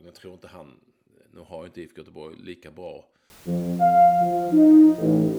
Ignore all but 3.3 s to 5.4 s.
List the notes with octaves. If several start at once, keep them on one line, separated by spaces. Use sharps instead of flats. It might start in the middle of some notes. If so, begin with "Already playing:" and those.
F2
F5
F3
D#4
A1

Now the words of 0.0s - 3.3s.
Nu tror inte han, nu har ju inte IFK Göteborg lika bra